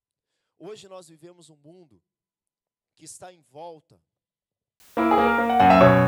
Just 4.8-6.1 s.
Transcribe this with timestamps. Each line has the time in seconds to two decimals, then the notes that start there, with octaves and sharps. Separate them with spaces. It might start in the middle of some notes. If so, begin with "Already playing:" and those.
4.97 A#3 E4
5.11 G#4
5.18 A#3
5.25 A#4
5.38 A#3
5.50 F#5
5.60 F#2 F#5
5.70 E5
5.81 B2 C#5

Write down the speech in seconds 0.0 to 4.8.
Hoje nós vivemos um mundo que está em volta,